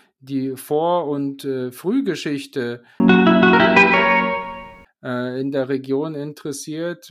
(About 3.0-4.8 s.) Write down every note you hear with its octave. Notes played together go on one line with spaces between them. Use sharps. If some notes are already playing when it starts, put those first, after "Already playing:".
Already playing: F#3 A#3 C#4
F#4
E4
F#4
A#4
E4 G4
G4 B4
A#4 C#5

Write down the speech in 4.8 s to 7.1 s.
äh, in der Region interessiert.